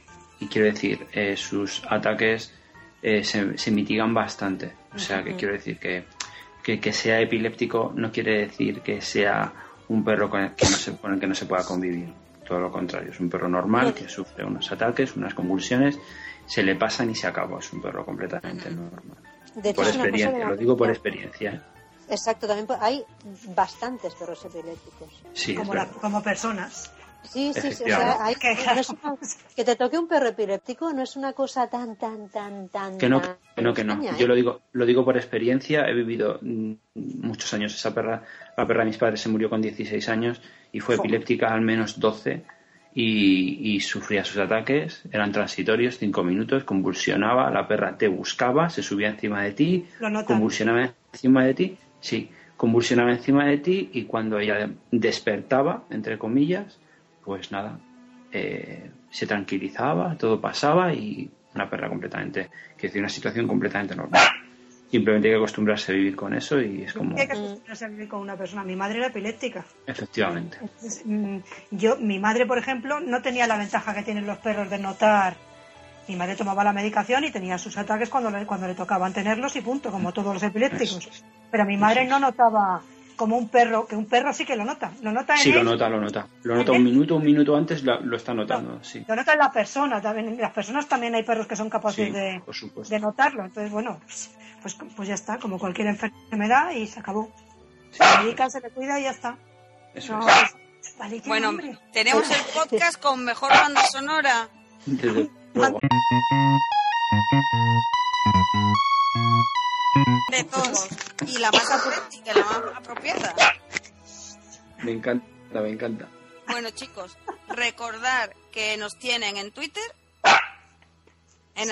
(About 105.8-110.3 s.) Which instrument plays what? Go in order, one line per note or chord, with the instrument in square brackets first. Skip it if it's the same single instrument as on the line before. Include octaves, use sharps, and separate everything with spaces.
[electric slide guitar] C#3
[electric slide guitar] B2 [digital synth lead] A#5
[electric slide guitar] B2
C#3
[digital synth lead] G#5
A#5
[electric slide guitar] G#2
C#3
A#2
[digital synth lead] B5
B5
[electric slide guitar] G#2
[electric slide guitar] F#2 [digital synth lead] B5
[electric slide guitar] G#2
[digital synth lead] C#6
[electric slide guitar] A#2
[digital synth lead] B5
[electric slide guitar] C#3
B2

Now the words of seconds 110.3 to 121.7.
de todos y la más auténtica, la más apropiada. Me encanta, me encanta. Bueno, chicos, recordar que nos tienen en Twitter, en Sí.